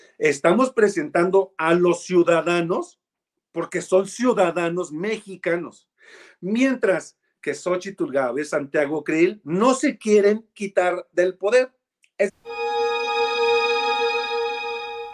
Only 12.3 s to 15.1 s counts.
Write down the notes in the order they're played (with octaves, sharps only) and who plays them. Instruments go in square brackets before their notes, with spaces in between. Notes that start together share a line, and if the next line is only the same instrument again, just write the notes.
[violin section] A#4 G#5 D#6